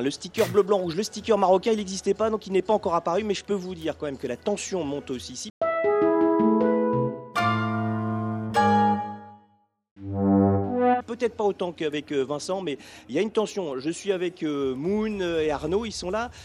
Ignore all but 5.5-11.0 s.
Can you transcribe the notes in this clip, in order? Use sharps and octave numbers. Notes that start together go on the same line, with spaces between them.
E5
G#4
E4
E4
A3
B4
C3
A2 F4 F5 D6
G#2 A#4 D5 G#5
G2
B3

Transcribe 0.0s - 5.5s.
Le sticker bleu, blanc, rouge. Le sticker marocain, il n'existait pas, donc il n'est pas encore apparu. Mais je peux vous dire quand même que la tension monte aussi ici.